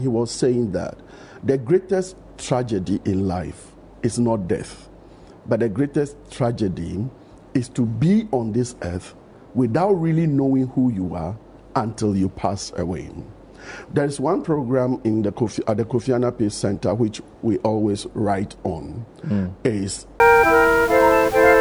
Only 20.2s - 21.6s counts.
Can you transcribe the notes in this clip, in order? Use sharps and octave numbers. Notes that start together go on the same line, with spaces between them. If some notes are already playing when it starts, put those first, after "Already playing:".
Already playing: A#4 G5
E4 A#4
E4 A4 C5 F5
A#5
A5
E4 A4 C5 G5
F5